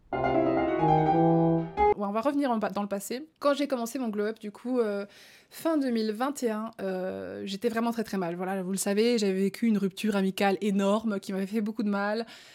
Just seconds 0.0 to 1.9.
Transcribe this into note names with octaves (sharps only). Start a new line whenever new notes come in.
C3 F4 F5
F4 F5
E4 E5
D#4 D#5
F4 F5
F#4 F#5
D#3 G#5
G5
F#5
G4 G5
E3
G#4 G#5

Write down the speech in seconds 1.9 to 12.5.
on va revenir dans le passé, quand j'ai commencé mon glow up, du coup, euh, fin 2021, euh, j'étais vraiment très très mal. Voilà, vous le savez, j'avais vécu une rupture amicale énorme qui m'avait fait beaucoup de mal.